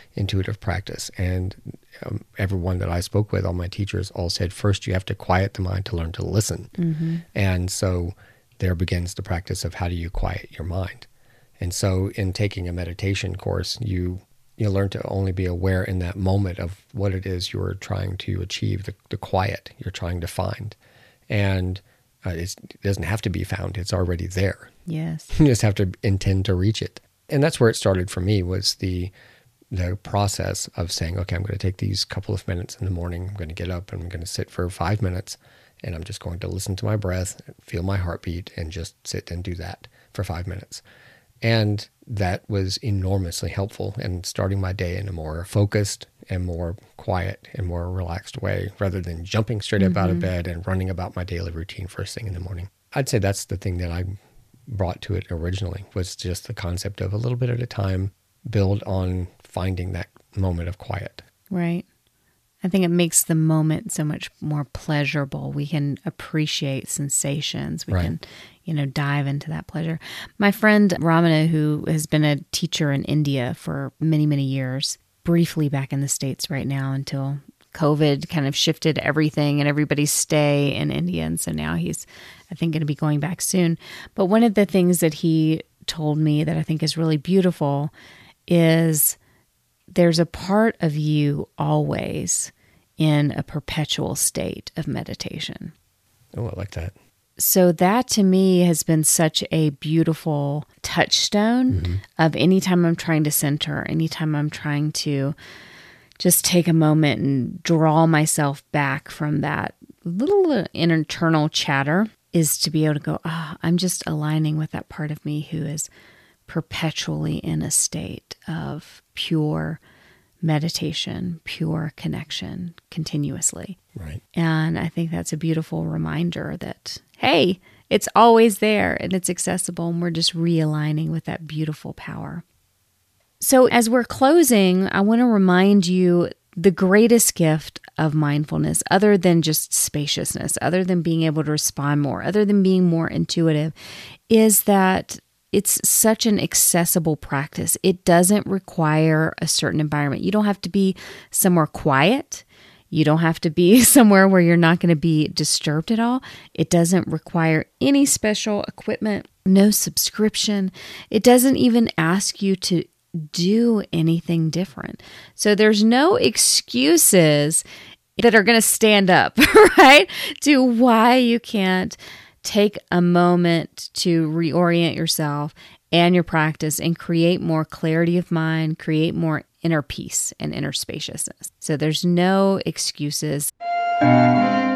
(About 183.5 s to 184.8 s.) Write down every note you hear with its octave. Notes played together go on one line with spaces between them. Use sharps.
F5
B2 D4 D#5
G#3 C4